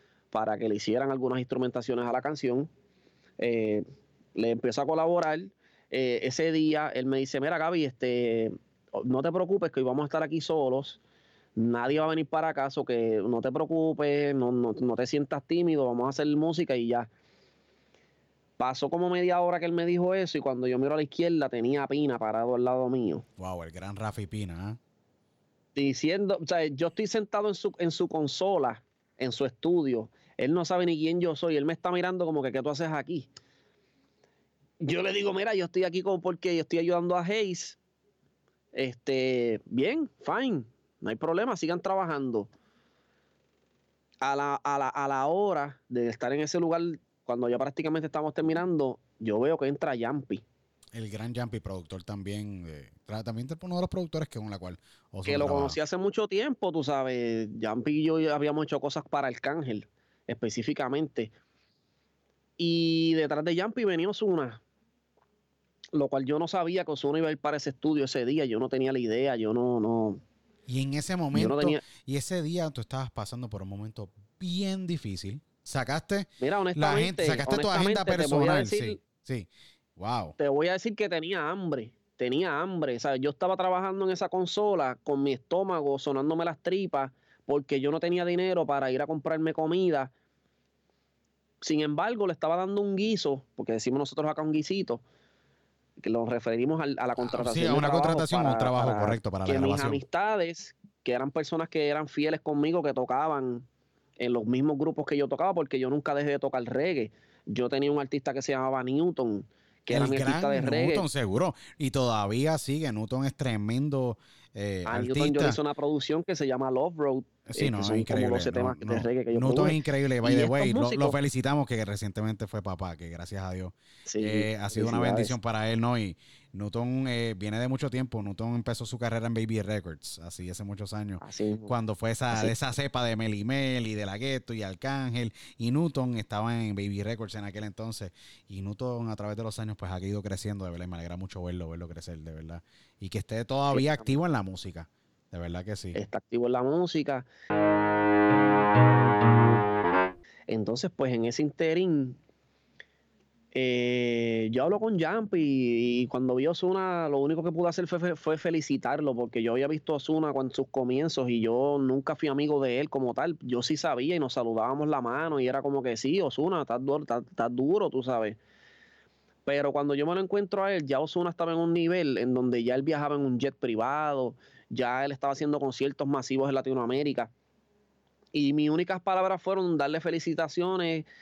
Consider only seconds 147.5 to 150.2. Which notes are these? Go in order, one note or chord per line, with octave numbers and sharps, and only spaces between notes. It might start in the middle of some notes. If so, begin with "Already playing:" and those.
Already playing: G#2 D#3
C#3
B2
A#2
F2
F#2